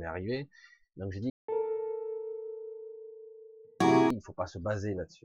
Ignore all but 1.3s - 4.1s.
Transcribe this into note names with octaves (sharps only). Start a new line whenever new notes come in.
A4 A#4
C3 E4 F#4 G#4 A#5 D6 G#6